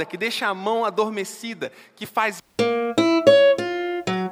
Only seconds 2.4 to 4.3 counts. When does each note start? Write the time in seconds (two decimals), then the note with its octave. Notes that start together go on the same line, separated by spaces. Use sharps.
2.59 A#3
2.98 E4
3.27 C#5
3.58 F4
4.07 F#3